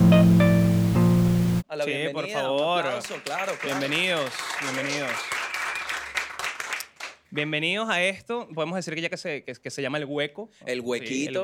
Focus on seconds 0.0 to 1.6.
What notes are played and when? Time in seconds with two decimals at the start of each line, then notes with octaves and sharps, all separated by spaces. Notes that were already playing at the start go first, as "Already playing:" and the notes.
Already playing: A2 F3
0.12 D#5
0.40 D5
0.95 A#2 F3